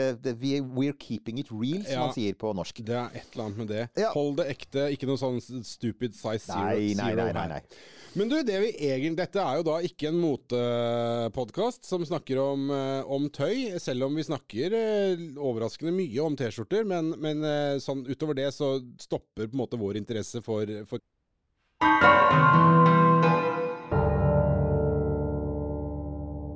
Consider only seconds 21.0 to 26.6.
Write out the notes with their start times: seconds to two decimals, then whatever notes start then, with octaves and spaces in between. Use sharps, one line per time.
21.81 D#4 A5 B5 C#6 G6
22.01 C4 F#4 C#5 D5 F#5 G5 C6 F6
22.31 C3 D#3 A3
22.50 B2 E3
22.86 G3
23.22 F3 D4 B4 G#5
23.91 F#1 D2 G2 A3 D#5 F6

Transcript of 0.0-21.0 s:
eh, vi, We're keeping it real, som Ja. man sier på norsk. Det er et eller annet med det. Ja. Hold det ekte, ikke noe sånn stupid size zero. Nei, nei, nei, nei, nei. Men du, det vi egentlig Dette er jo da ikke en motepodkast som snakker om, eh, om tøy, selv om vi snakker eh, overraskende mye om T-skjorter. Men, men eh, sånn utover det så stopper på en måte vår interesse for, for